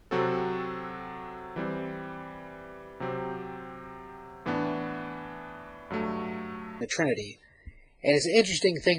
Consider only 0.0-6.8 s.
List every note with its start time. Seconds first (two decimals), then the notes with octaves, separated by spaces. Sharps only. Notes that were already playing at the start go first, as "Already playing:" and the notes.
0.11 C3 F#3 C4 F#4 A4
1.56 E3 G3 C4
3.00 C3 F#3 C4 G4
4.45 A2 E3 B3 D4
5.90 G2 F#3 A3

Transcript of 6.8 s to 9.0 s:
the Trinity. And it's an interesting thing